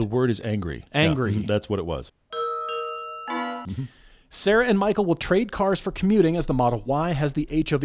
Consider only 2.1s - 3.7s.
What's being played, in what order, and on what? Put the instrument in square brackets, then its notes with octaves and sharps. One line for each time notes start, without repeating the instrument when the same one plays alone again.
[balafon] A#4 [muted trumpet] D#5 [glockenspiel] E6
[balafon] A#4 [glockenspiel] F7
[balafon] B3 E4 [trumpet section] D4 F5 B5 [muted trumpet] B4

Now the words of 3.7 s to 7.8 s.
Mhm. Sarah and Michael will trade cars for commuting as the Model Y has the HOV